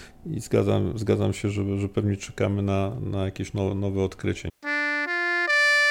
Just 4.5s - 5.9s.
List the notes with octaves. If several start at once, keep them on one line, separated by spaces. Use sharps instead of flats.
D4
F4
D5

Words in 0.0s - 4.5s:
i zgadzam, zgadzam się, że, że pewnie czekamy na, na jakieś nowe, nowe odkrycie.